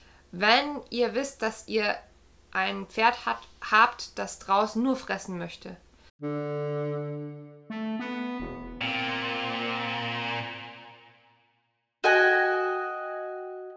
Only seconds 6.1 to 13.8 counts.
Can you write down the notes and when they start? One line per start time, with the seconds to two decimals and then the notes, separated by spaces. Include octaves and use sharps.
6.22 D3
7.70 A3
7.99 B3
8.40 E1
8.81 A#2 C4
12.04 F#4 D#5 G5 G#5